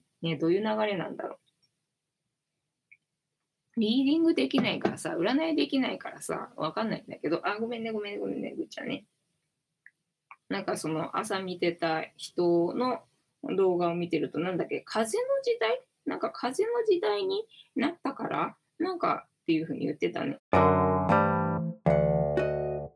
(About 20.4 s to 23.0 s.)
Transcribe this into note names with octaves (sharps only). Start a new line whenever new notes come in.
F#2 D3 F#4 A#4 D5
G2 E3 G3 A3 C5
D2 E3 F#5
F#4 D#5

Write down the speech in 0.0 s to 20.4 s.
ね、どういう流れなんだろう。リーディングできないからさ、占いできないからさ、わかんないんだけど、あ、ごめんね、ごめんね、ごめんね、ぐっちゃんね。なんかその朝見てた人の動画を見てると、なんだっけ、風の時代？なんか風の時代になったから、なんかっていうふうに言ってたね。